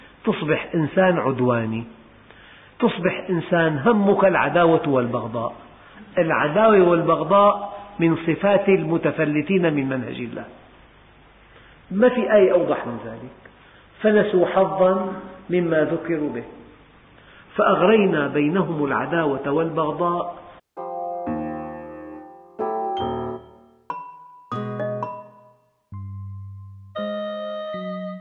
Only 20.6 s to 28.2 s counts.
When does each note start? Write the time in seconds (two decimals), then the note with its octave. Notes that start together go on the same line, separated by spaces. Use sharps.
20.77 F3 G3 C5
21.27 D#2
22.59 F#3 A3 E4 G4
22.97 D#1 G7
23.90 B5
24.52 B2 G#3 D#6
24.80 D#5
25.03 B5
25.92 G2 C6
26.96 G#3 C5 D#5 F6
27.73 F#3 B6